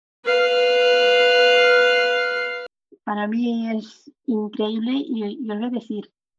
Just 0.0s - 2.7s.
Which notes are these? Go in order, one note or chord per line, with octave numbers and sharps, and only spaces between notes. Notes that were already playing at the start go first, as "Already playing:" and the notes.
B4 F5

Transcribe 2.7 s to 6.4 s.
Para mí es increíble y, y os voy a decir,